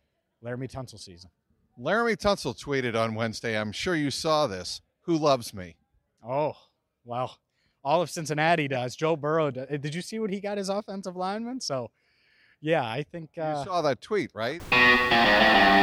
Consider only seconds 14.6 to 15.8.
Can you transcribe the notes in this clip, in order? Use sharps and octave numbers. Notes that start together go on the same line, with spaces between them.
B2
A#2
G#2
A2
G2